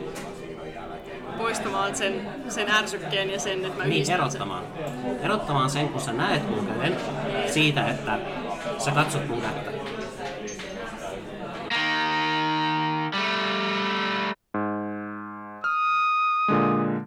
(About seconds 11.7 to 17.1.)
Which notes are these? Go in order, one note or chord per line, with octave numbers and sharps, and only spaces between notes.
D#3 A#3
G3 A3
G#2
D#6 F6
A#2 D3 G#3